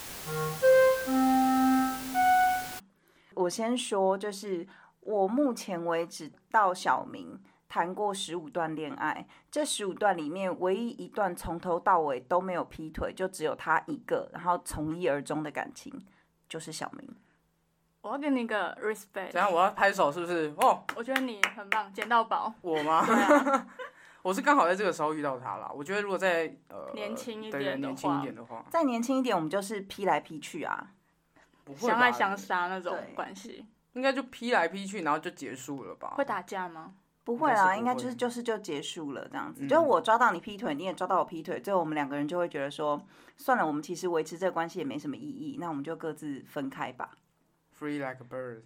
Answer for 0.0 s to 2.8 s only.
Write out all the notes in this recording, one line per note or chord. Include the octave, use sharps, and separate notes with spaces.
D#3
C5
C4
F#5